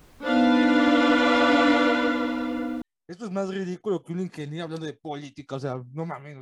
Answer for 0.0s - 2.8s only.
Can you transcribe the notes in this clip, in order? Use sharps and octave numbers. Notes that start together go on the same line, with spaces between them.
B3 D4 D#4 B4 C5 F5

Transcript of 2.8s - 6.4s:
esto es más ridículo que un ingeniero hablando de política, o sea, no mames, o